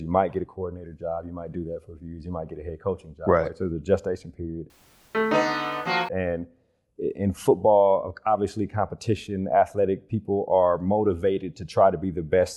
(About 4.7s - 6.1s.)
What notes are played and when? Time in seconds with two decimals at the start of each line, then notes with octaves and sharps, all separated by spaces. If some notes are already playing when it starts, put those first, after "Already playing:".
5.15 A3
5.31 D3 B3 D#4
5.85 F3 A#3 F#4